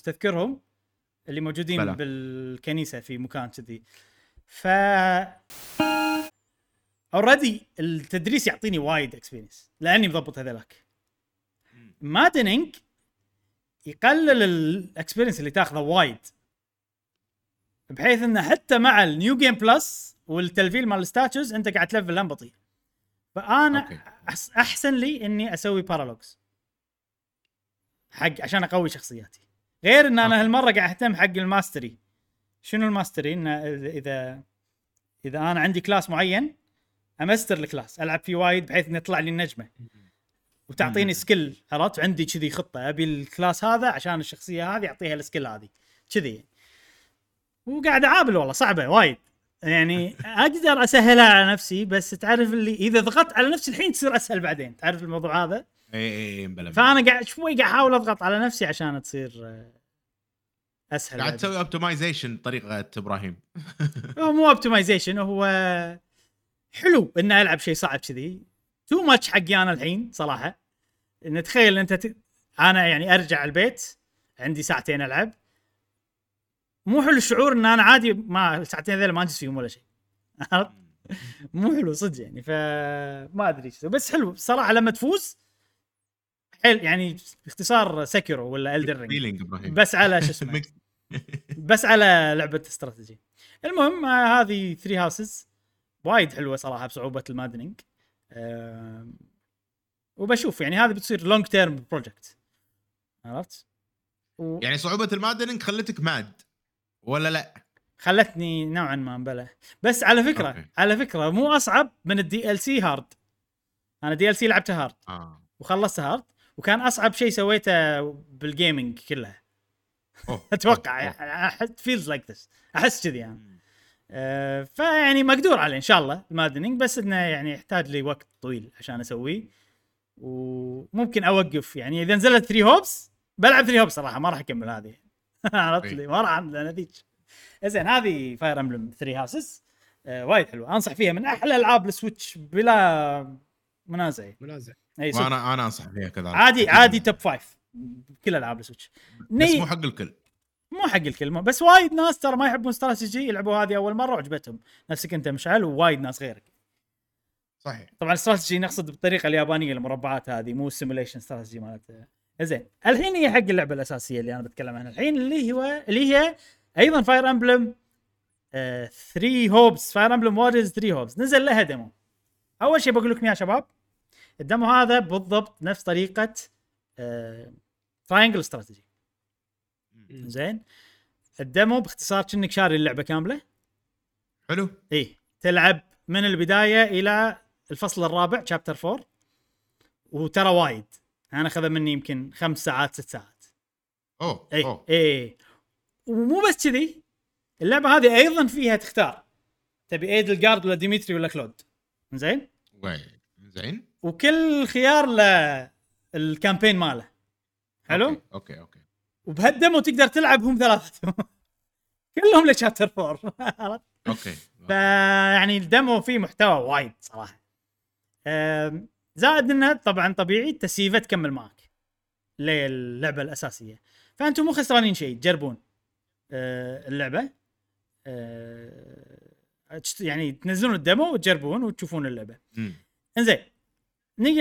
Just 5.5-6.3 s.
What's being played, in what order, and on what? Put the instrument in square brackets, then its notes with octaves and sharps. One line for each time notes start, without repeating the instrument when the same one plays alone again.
[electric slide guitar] D#4 [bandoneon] G#5 F6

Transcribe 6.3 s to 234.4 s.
already التدريس يعطيني وايد experience لأني مضبط هذلاك maddening يقلل ال experience اللي تاخذه وايد. بحيث انه حتى مع ال new game plus والتلفيل مال ال statues أنت قاعد تلفل هم بطيء فأنا okay. أحسن لي إني أسوي paralogues حق عشان أقوي شخصياتي. غير إن أنا. هالمرة قاعد أهتم حق ال mastery. شنو ال mastery؟ انه اذا اذا أنا عندي class معين أمستر ال class ألعب فيه وايد بحيث إنه يطلع لي النجمة. وتعطيني. skill عرفت؟ عندي كذي خطة أبي ال class هذا عشان الشخصية هذه أعطيها ال skill هذه. كذي. وقاعد أعابل والله صعبة وايد. يعني أقدر أسهلها على نفسي بس تعرف اللي إذا ضغطت على نفسي الحين تصير أسهل بعدين تعرف الموضوع هذا؟ إي إي بلا فأنا قاعد شوي قاعد أحاول أضغط على نفسي عشان تصير آه، أسهل قاعد. تسوي optimization طريقة إبراهيم. هو مو optimization هو حلو ان العب شيء صعب كذي. too much حقي أنا الحين صراحة. إن تخيل أنت ت... أنا يعني أرجع البيت عندي ساعتين ألعب. مو حلو الشعور إن أنا عادي ما الساعتين ذيلا ما انجز فيهم ولا شيء. عرفت؟ مو حلو صدق يعني. فما أدري. بس حلو الصراحه لما تفوز حل يعني باختصار Sekiro ولا Elden بس على شو اسمه. بس على لعبة استراتيجي المهم آه، هذه Three Houses وايد حلوة صراحة بصعوبة ال maddening وبشوف يعني هذه بتصير long term project عرفت؟ و- يعني صعوبة ال maddening خلتك mad ولا لا؟ خلتني نوعا ما مبلى بس على فكرة okay. على فكرة مو أصعب من ال DLC hard. أنا DLC لعبته hard. آه. وخلصته hard وكان أصعب شيء سويته بال gaming كلها. أتوقع أحس feels like this أحس كذي يعني. آه، فيعني مقدور عليه إن شاء الله ال maddening بس إنه يعني يحتاج لي وقت طويل عشان أسويه. وممكن أوقف يعني. إذا نزلت 3 Hopes بلعب 3 Hopes صراحة ما راح أكمل هذه. عرفت. لي؟ ما راح أعمل أنا ذيك. زين هذه Fire Emblem 3 Houses وايد حلوة. أنصح فيها. من أحلى ألعاب ال Switch بلا منازع. منازع. إي. وأنا أنا أنصح فيها كذلك عادي عادي top five كل ألعاب السويتش. بس ني مو حق الكل. مو حق الكلمة بس وايد ناس ترى ما يحبون استراتيجي يلعبوا هذه أول مرة وعجبتهم. نفسك أنت مشعل ووايد ناس غيرك. صحيح. طبعا الاستراتيجي نقصد بالطريقة اليابانية المربعات هذه مو ال simulation strategy مالت زين الحين هي حق اللعبة الأساسية اللي أنا بتكلم عنها. الحين اللي هو اللي هي أيضا Fire Emblem 3 Hopes Fire Emblem Warriors 3 Hopes نزل لها demo أول شيء بقول لكم يا شباب ال demo هذا بالضبط نفس طريقة Triangle Strategy زين؟ ال demo باختصار كأنك شاري اللعبة كاملة. حلو. إيه تلعب من البداية إلى الفصل الرابع chapter 4 وترى وايد. أنا اخذ مني يمكن خمس ساعات ست ساعات. أوه اي أوه. اي ومو بس كذي اللعبة هذه أيضا فيها تختار. تبي Edelgard ولا Dimitri ولا Claude. زين وي. زين وكل خيار له ال campaign ماله. حلو؟ okay okay, okay. وبهال demo تقدر تلعب هم ثلاثتهم كلهم ل chapter 4 عرفت؟ okay فيعني ال demo فيه محتوى وايد صراحة. زائد انه طبعا طبيعي التسييفه تكمل معك للعبة الأساسية. فأنتم مو خسرانين شيء تجربون. أه، اللعبة. أه، تشت- يعني تنزلون ال demo وتجربون وتشوفون اللعبة. إنزين نيجي